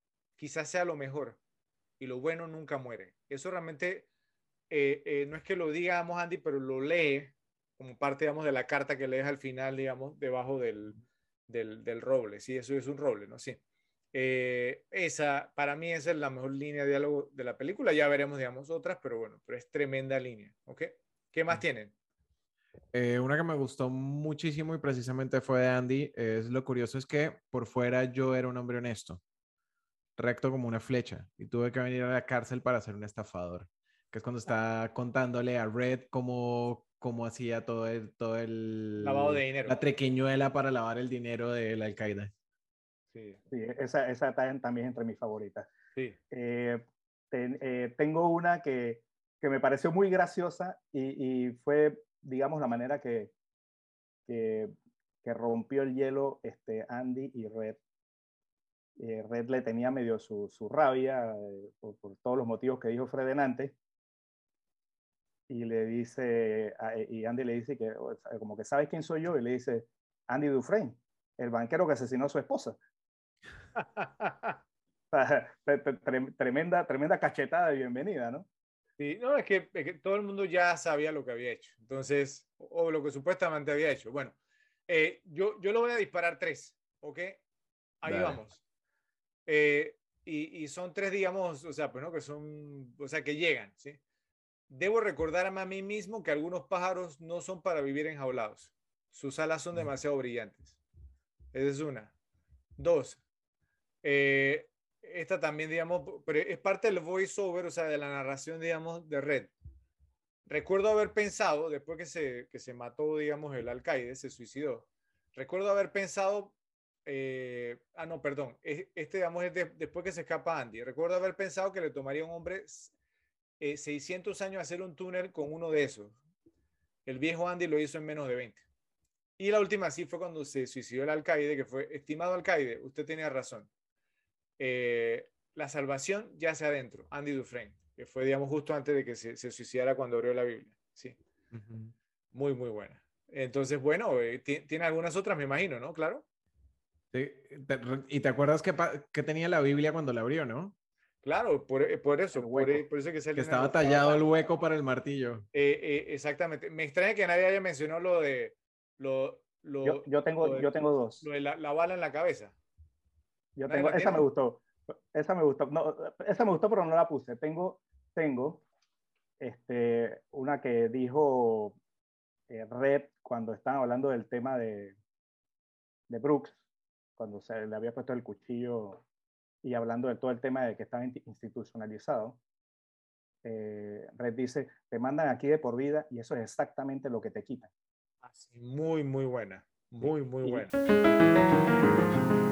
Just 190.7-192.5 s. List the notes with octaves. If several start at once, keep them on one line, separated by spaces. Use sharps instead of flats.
C#4
G#3
E4
E3
F#3
D#3
A#3
G#2
F3
C3
G#3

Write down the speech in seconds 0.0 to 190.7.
Quizás sea lo mejor. Y lo bueno nunca muere. Eso realmente eh, eh, no es que lo digamos, Andy, pero lo lee como parte, digamos, de la carta que lees al final, digamos, debajo del, del, del roble. Sí, eso es un roble, ¿no? Sí. Eh, esa, para mí, esa es la mejor línea de diálogo de la película. Ya veremos, digamos, otras, pero bueno, pero es tremenda línea, ¿ok? ¿Qué más tienen? Eh, una que me gustó muchísimo y precisamente fue de Andy, es lo curioso es que por fuera yo era un hombre honesto, recto como una flecha, y tuve que venir a la cárcel para ser un estafador que es cuando está contándole a Red cómo, cómo hacía todo el, todo el... Lavado de dinero. La trequiñuela para lavar el dinero del Al-Qaeda. Sí. sí, esa, esa está también entre mis favoritas. Sí. Eh, ten, eh, tengo una que, que, me pareció muy graciosa y, y fue, digamos, la manera que, que, que, rompió el hielo este, Andy y Red. Eh, Red le tenía medio su, su rabia eh, por, por, todos los motivos que dijo Fred antes y le dice, y Andy le dice que, como que sabes quién soy yo, y le dice, Andy Dufresne, el banquero que asesinó a su esposa. tremenda, tremenda cachetada de bienvenida, ¿no? Sí, no, es que, es que, todo el mundo ya sabía lo que había hecho, entonces, o, o lo que supuestamente había hecho. Bueno, eh, yo, yo lo voy a disparar tres, ¿ok? Ahí Dale. vamos. Eh, y, y, son tres, digamos, o sea, pues no, que son, o sea, que llegan, ¿sí? Debo recordarme a mí mismo que algunos pájaros no son para vivir enjaulados. Sus alas son demasiado brillantes. Esa es una. Dos. Eh, esta también, digamos, pero es parte del voiceover, o sea, de la narración, digamos, de Red. Recuerdo haber pensado, después que se, que se mató, digamos, el alcaide, se suicidó. Recuerdo haber pensado, eh, ah, no, perdón, este, digamos, es de, después que se escapa Andy. Recuerdo haber pensado que le tomaría un hombre eh, 600 años hacer un túnel con uno de esos. El viejo Andy lo hizo en menos de 20. Y la última sí fue cuando se suicidó el alcaide, que fue, estimado alcaide, usted tenía razón. Eh, la salvación ya sea adentro, Andy Dufresne, que fue, digamos, justo antes de que se, se suicidara cuando abrió la Biblia. Sí. Uh -huh. Muy, muy buena. Entonces, bueno, eh, tiene algunas otras, me imagino, ¿no? Claro. Sí, ¿Y te acuerdas que, que tenía la Biblia cuando la abrió, no? Claro, por, eh, por eso, por, por, eso que, que estaba tallado el hueco para el martillo. Eh, eh, exactamente. Me extraña que nadie haya mencionado lo de lo, lo yo, yo, tengo, lo de, yo tengo dos. Lo de la, la, bala en la cabeza. Yo tengo, esa me gustó. Esa me gustó. No, esa me gustó, pero no la puse. Tengo, tengo este, una que dijo eh, Red cuando estaban hablando del tema de, de Brooks, cuando se le había puesto el cuchillo y hablando de todo el tema de que estaba institucionalizado, eh, Red dice, te mandan aquí de por vida y eso es exactamente lo que te quitan. Muy, muy buena, muy, muy y, buena.